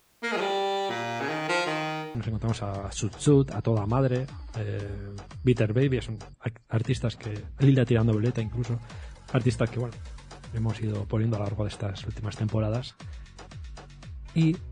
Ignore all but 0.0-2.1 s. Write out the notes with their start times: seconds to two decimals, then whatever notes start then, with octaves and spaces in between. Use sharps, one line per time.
0.23 A#3
0.32 G#3
0.37 F3
0.41 G3
0.90 A#2
1.20 C#3
1.29 D#3
1.48 F3
1.67 D#3